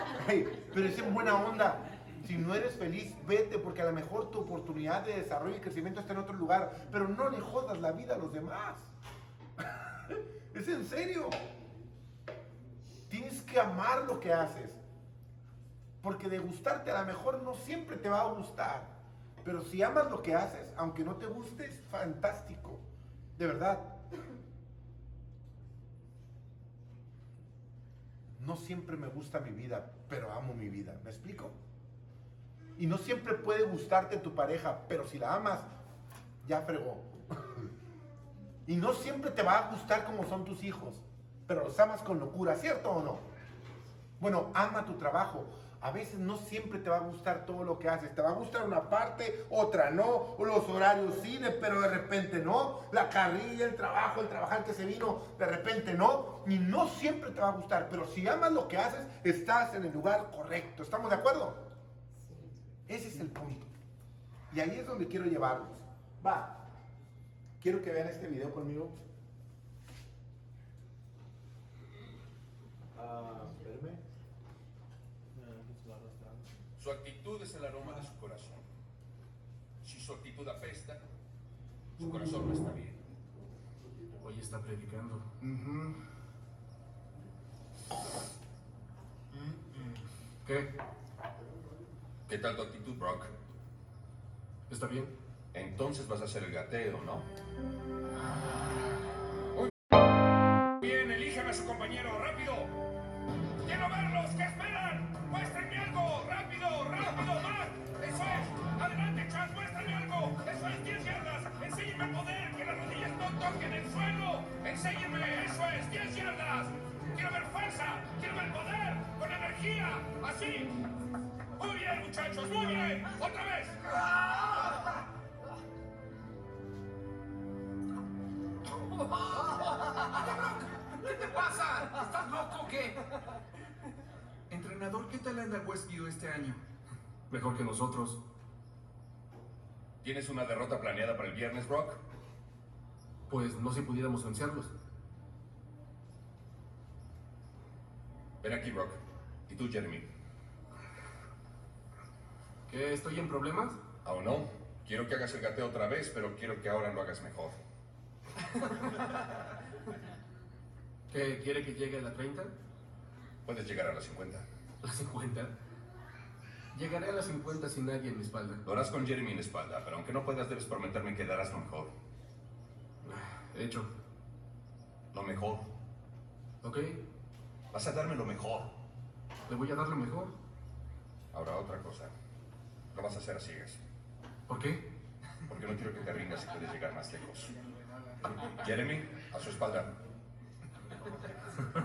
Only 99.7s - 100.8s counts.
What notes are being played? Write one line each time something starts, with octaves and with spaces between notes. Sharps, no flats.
D#2 G#2 C4 D5 C6 D#6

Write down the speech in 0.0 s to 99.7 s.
hey, pero es en buena onda. Si no eres feliz, vete, porque a lo mejor tu oportunidad de desarrollo y crecimiento está en otro lugar. Pero no le jodas la vida a los demás. es en serio. Tienes que amar lo que haces. Porque de gustarte a lo mejor no siempre te va a gustar. Pero si amas lo que haces, aunque no te guste, es fantástico. De verdad. No siempre me gusta mi vida, pero amo mi vida. ¿Me explico? Y no siempre puede gustarte tu pareja, pero si la amas, ya fregó. y no siempre te va a gustar como son tus hijos, pero los amas con locura, ¿cierto o no? Bueno, ama tu trabajo. A veces no siempre te va a gustar todo lo que haces. Te va a gustar una parte, otra no. Los horarios sí, pero de repente no. La carrilla, el trabajo, el trabajar que se vino, de repente no. Y no siempre te va a gustar. Pero si amas lo que haces, estás en el lugar correcto. ¿Estamos de acuerdo? Ese es el punto. Y ahí es donde quiero llevarlos. Va. Quiero que vean este video conmigo. Ah, espérame. Ah. Su actitud es el aroma de su corazón. Si su actitud apesta, su corazón no está bien. Hoy está predicando. ¿Qué? ¿Qué tal tu actitud, Brock? ¿Está bien? Entonces vas a ser el gateo, ¿no? Muy